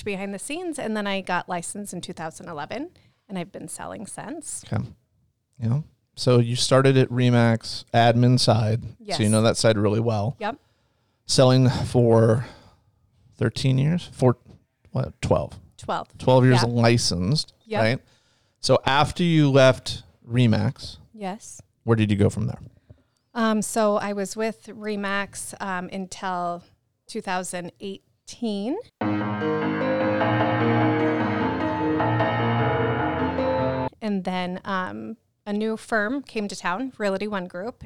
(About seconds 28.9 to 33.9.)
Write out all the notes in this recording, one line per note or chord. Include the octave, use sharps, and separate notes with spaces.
G#2
G#2
D#3
G#1
C4
G#2
A#1
A#1
A#2
G#1
D#4
G#2
F2
D#4
D#3
A#1
A#1
A#2
F1
F1
D#2
F2
C4
C3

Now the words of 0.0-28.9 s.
behind the scenes, and then I got licensed in 2011, and I've been selling since. Okay. Yeah. So you started at Remax admin side. So you know that side really well. Yep. Selling for 13 years? For what? 12. 12. 12 years licensed, Yep. right? So after you left Remax, Yes. where did you go from there? Um, so I was with Remax um, until 2018,